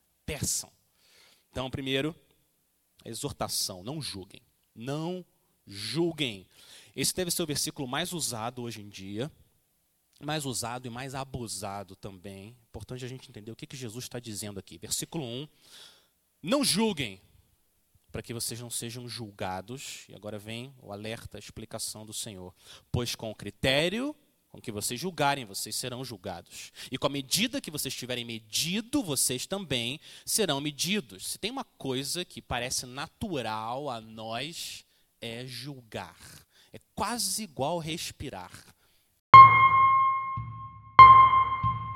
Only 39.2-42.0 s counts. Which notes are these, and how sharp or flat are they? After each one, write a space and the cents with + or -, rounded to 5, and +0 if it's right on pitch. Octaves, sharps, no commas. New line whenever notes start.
C6 +35
C6 +15